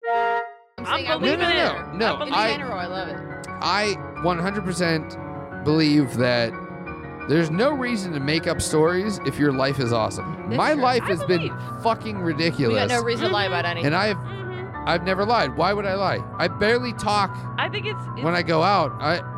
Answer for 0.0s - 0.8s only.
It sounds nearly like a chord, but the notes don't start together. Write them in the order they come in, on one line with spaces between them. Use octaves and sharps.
A#4 F5 A#5 G#4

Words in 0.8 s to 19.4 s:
I'm saying I'm saying I believing No, no, it. no, no, I'm In I- it. general, I love it. I 100% believe that there's no reason to make up stories if your life is awesome. That's My true. life I has been believe. fucking We ridiculous. got no reason to lie about anything. and I've Mhm. I've never lied. Why would I lie? I barely talk I think it's, it's when I go out. I